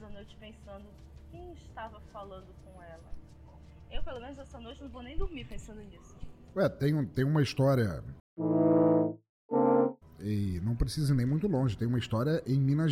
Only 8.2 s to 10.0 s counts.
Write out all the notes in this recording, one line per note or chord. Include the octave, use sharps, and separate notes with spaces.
A2 E3 D#4
C#3 A#3 C4 D4 A4 A#4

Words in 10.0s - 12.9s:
e não precisa nem muito longe, tem uma história em Minas